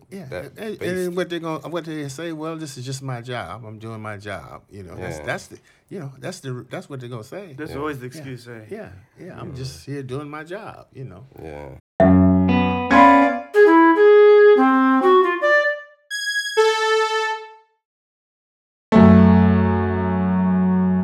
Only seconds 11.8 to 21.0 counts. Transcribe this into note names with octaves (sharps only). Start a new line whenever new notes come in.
F#2 E5
B3
B3 C#4 D5 F5 B5 C6 G#6
G#4
E4
G#4
C4
F#4
F4
D5
G#6
A4
F#2 A3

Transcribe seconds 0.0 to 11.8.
yeah. That and, and beast. then what they're going what they say? Well, this is just my job. I'm doing my job. You know, that's Yeah. that's the you know that's the that's what they're gonna say. That's Yeah. always the yeah. excuse. eh? Yeah, yeah. I'm just here doing my job. You know. yeah.